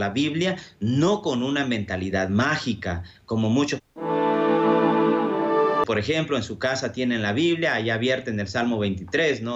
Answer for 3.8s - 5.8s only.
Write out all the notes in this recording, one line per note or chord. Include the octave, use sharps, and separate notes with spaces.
E3 A3 D4
D3 G3 E4 A4 D5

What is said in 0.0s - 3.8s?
la Biblia no con una mentalidad mágica, como muchos,